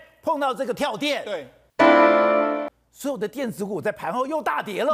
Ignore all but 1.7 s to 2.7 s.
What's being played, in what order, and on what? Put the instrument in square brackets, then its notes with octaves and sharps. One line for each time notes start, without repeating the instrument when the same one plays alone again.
[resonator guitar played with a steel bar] A3 C4 D4 E4 F4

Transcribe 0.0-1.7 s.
碰到这个跳电，对。